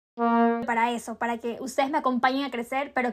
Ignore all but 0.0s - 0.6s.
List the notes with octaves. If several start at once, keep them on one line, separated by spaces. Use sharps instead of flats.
A#3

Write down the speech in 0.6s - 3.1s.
para eso, para que ustedes me acompañen a crecer, pero